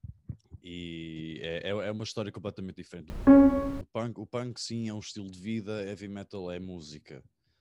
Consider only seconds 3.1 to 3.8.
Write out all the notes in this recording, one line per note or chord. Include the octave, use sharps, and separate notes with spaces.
C#4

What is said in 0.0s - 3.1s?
E é, é, é uma história completamente diferente.